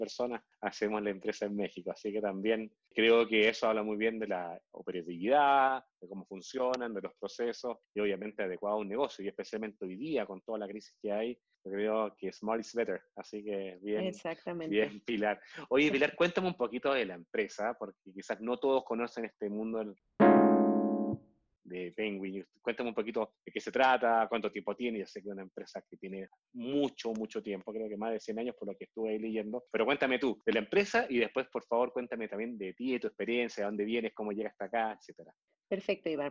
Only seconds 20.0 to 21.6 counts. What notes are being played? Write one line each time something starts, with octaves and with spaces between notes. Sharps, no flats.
G#3 A3 C#4 D#4 F4 F#4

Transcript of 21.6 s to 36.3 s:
de Penguin. Cuéntame un poquito de qué se trata, cuánto tiempo tiene. Yo sé que es una empresa que tiene mucho, mucho tiempo, creo que más de 100 años por lo que estuve ahí leyendo. Pero cuéntame tú de la empresa y después, por favor, cuéntame también de ti, de tu experiencia, de dónde vienes, cómo llegas hasta acá, etcétera. Perfecto, Iván.